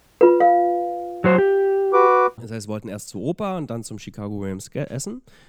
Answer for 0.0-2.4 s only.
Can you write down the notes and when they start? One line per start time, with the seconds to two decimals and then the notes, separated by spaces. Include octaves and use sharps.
0.21 F4 B4
0.40 F5
1.24 F#3 F#4 C5
1.38 G4
1.93 F#4 B4 D6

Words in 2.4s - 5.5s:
Das heißt, wollten erst zur Oper und dann zum Chicago Williams essen.